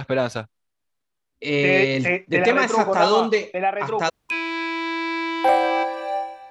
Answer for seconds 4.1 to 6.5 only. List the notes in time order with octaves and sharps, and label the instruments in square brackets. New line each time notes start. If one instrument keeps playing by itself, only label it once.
[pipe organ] E4 [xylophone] D#7
[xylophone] C5 F#5 [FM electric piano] D5 G5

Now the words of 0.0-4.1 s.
esperanza. el, tema es hasta dónde. hasta